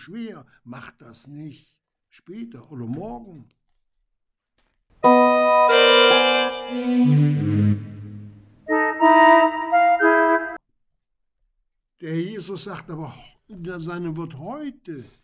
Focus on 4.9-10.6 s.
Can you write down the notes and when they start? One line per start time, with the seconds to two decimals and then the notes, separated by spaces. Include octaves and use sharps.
5.04 B3 D#5
5.69 A#4 C5 D5
6.10 G#5
6.68 B3
7.03 D3
7.35 G#2
8.68 D#4 A4 D#5
8.99 D#4 E4 A#5
9.73 F5
10.00 E4 G#4 G6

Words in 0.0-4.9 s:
schwer, mach das nicht, später oder morgen.